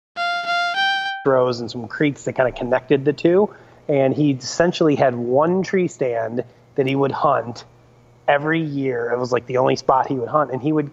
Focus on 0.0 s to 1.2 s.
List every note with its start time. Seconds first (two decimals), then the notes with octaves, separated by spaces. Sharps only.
0.17 F5
0.46 F5
0.76 G5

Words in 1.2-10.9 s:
rows and some creeks that kind of connected the two. And he essentially had one tree stand that he would hunt every year. It was like the only spot he would hunt, and he would